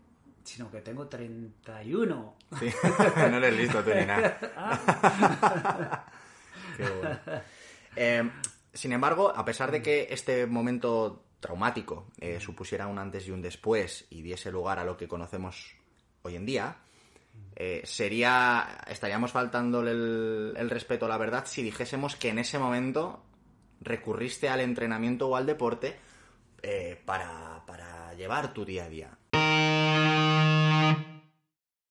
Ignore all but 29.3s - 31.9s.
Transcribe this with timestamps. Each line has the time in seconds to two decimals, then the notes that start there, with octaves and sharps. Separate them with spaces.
29.34 D#3 A#4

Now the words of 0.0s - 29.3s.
sino que tengo 31. Sí, no eres listo tú ni nada. Qué bueno. Eh, sin embargo, a pesar de que este momento traumático eh, supusiera un antes y un después y diese lugar a lo que conocemos hoy en día, eh, sería estaríamos faltándole el, el respeto a la verdad si dijésemos que en ese momento recurriste al entrenamiento o al deporte eh, para, para llevar tu día a día.